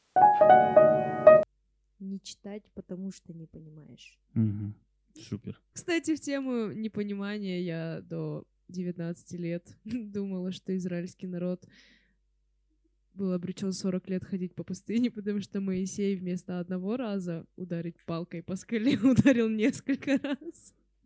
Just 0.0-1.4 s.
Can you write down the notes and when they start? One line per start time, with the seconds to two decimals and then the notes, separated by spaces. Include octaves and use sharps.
0.16 F#5
0.21 G#5
0.41 D#5
0.49 F#5
0.76 D#5
1.27 D#5